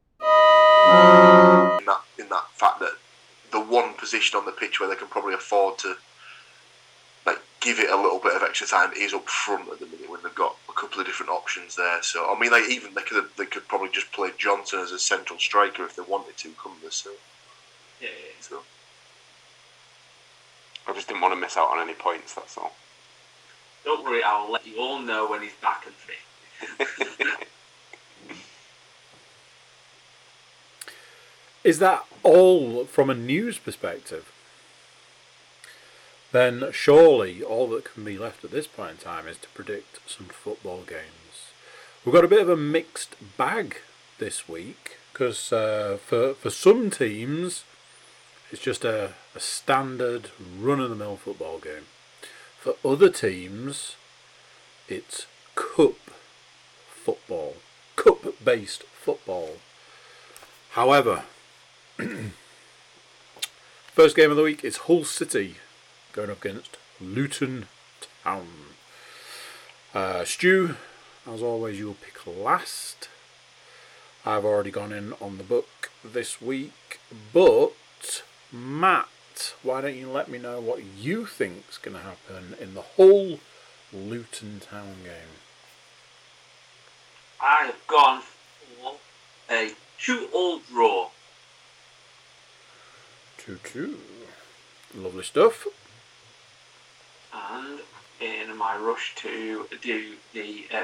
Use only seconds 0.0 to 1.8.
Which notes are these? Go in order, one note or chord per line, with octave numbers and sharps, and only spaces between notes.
D#5 B5
F3 F#3 C#4